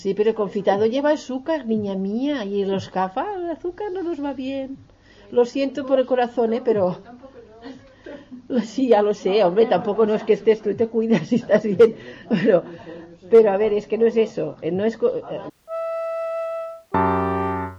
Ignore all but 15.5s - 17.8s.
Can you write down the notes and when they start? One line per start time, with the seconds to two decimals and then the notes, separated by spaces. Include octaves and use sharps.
15.70 E5
16.94 F#2 G4 A5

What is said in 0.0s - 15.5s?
Sí, pero confitado lleva azúcar, niña mía, y los cafés, el azúcar no nos va bien. Lo siento por el corazón, ¿eh? pero Tampoco no. sí, ya lo sé, hombre, tampoco no es que estés tú y te cuidas si estás bien, pero, pero a ver, es que no es eso, eh, no es eh,